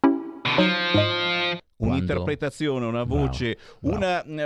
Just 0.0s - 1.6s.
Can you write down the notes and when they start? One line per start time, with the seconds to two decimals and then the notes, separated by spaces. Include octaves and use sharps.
0.04 C#4 E4 G4
0.46 B2 D3
0.58 F3 F#3 D#4
0.94 G#2 D#5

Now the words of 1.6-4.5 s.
quando- un'interpretazione, una Bravo, voce, Una,